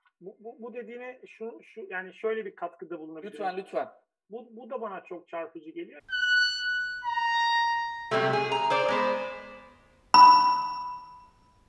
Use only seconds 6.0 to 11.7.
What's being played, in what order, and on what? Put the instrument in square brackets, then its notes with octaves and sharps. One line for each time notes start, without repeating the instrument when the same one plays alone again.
[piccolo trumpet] F#6
A#5
[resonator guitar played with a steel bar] C3 D#3 F#3 G3 A3
G#4
A#5
G#4 C5 D5
G#3 B3 C5
[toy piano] B5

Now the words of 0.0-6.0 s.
bu, bu, bu dediğine şu, şu yani şöyle bir katkıda bulunabilirim. Lütfen lütfen. Bu, bu da bana çok çarpıcı geliyor.